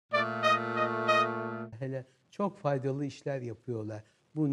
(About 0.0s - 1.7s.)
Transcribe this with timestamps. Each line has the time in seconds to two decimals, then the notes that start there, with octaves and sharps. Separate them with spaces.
0.12 A#2 A3 D5
0.43 D#5
0.75 D#5
1.07 D#5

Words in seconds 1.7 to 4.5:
hele çok faydalı işler yapıyorlar. Bu